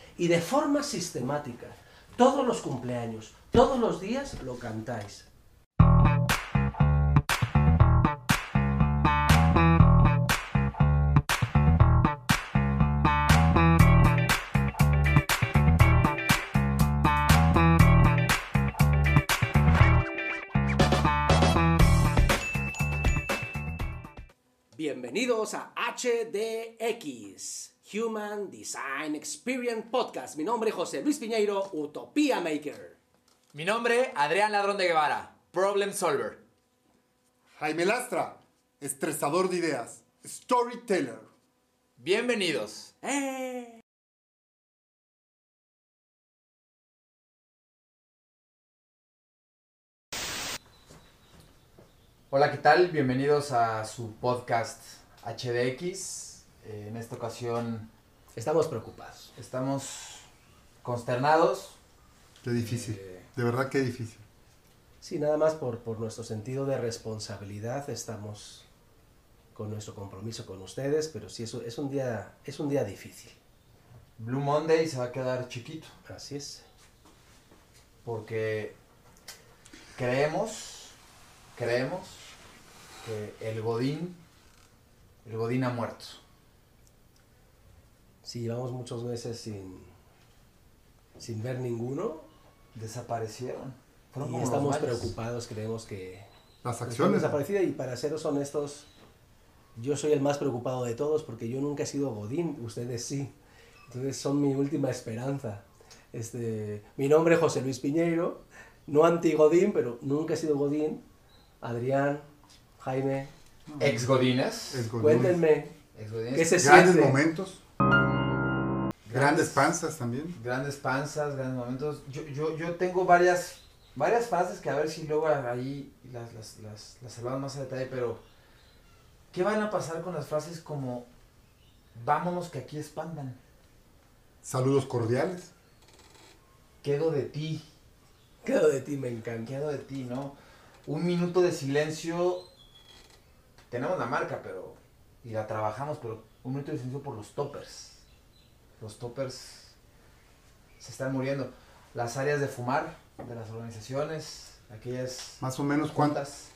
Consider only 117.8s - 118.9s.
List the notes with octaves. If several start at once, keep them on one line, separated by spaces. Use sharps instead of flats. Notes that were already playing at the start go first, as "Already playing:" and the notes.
Already playing: C2 C3 D#3 G3 C#4 C6 D#6
F6